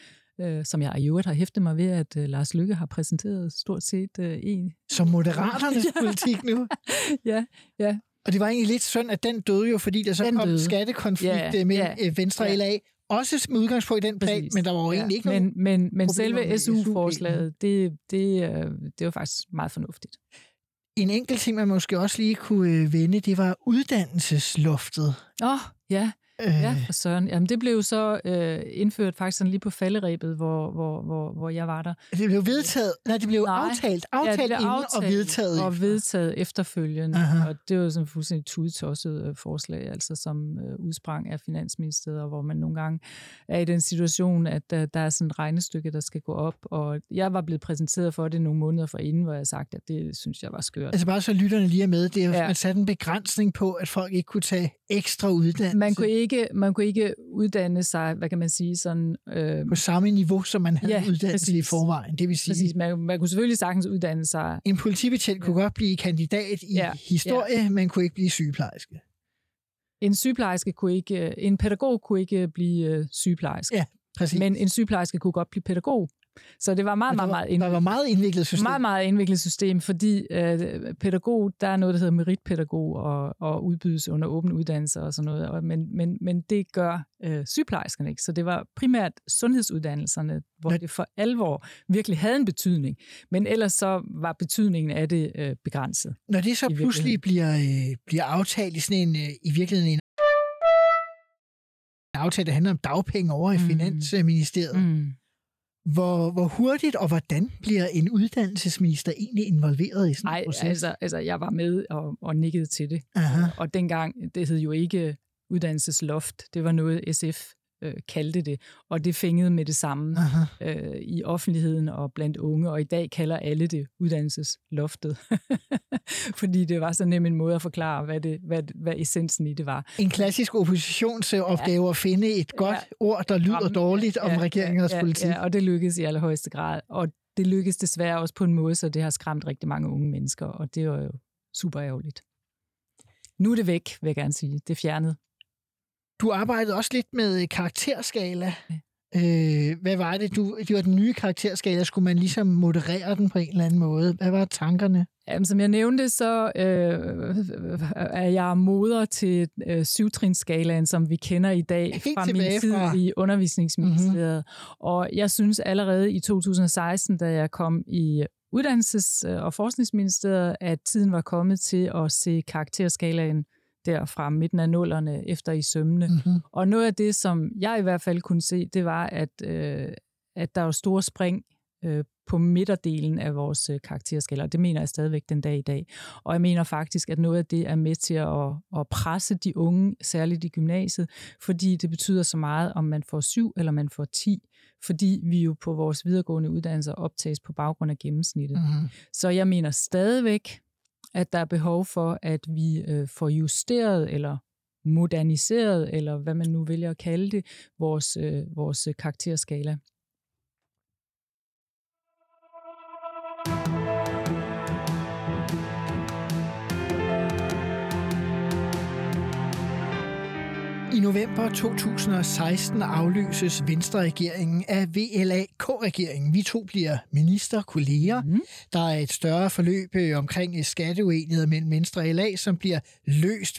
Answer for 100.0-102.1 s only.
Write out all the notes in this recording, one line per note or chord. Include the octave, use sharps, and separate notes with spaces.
D5
E5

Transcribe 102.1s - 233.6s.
aftale, der handler om dagpenge over i Mm. Finansministeriet, Mm. Hvor, hvor hurtigt og hvordan bliver en uddannelsesminister egentlig involveret i sådan en proces? altså, altså jeg var med og, og nikkede til det. Aha. Og dengang, det hed jo ikke uddannelsesloft, det var noget SF øh, kaldte det, og det fængede med det samme Aha. øh, i offentligheden og blandt unge, og i dag kalder alle det uddannelsesloftet, fordi det var så nem en måde at forklare, hvad, det, hvad, hvad essensen i det var. En klassisk oppositionsopgave at finde et godt ord, der lyder Jamen, dårligt om regeringens ja, politik. Ja, og det lykkedes i allerhøjeste grad, og det lykkedes desværre også på en måde, så det har skræmt rigtig mange unge mennesker, og det var jo super ærgerligt. Nu er det væk, vil jeg gerne sige. Det er fjernet. Du arbejdede også lidt med karakterskala. Øh, hvad var det? Du, det var den nye karakterskala. Skulle man ligesom moderere den på en eller anden måde? Hvad var tankerne? Jamen, som jeg nævnte, så øh, er jeg moder til øh, syvtrinsskalaen, som vi kender i dag Helt fra min tid fra- i undervisningsministeriet. Mm-hmm. Og jeg synes allerede i 2016, da jeg kom i uddannelses- og forskningsministeriet, at tiden var kommet til at se karakterskalaen der fra midten af nullerne efter i sømne. Mm-hmm. Og noget af det, som jeg i hvert fald kunne se, det var, at, øh, at der var store spring øh, på midterdelen af vores øh, karakterskala, og det mener jeg stadigvæk den dag i dag. Og jeg mener faktisk, at noget af det er med til at, at presse de unge, særligt i gymnasiet, fordi det betyder så meget, om man får syv eller man får 10, fordi vi jo på vores videregående uddannelser optages på baggrund af gennemsnittet. Mm-hmm. Så jeg mener stadigvæk, at der er behov for, at vi øh, får justeret eller moderniseret, eller hvad man nu vælger at kalde det, vores, øh, vores karakterskala. I november 2016 afløses Venstre-regeringen af VLAK-regeringen. Vi to bliver ministerkolleger. Mm. Der er et større forløb øh, omkring skatteuenigheder mellem Venstre og LA, som bliver løst